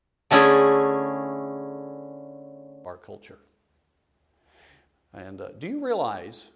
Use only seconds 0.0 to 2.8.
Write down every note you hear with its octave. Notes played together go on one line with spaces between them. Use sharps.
D3 A3 C#4 E4 G#4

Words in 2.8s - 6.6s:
our culture. And uh, do you realize,